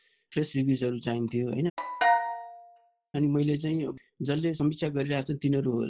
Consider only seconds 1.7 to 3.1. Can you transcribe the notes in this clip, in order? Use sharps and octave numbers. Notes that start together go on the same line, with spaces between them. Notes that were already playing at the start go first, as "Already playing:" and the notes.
B5
A#4 F5 F#5 A#5